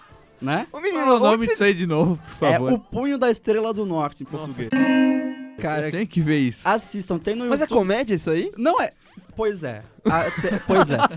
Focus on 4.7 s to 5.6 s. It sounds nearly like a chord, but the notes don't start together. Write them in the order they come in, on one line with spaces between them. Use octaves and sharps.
C4 C#4 D#4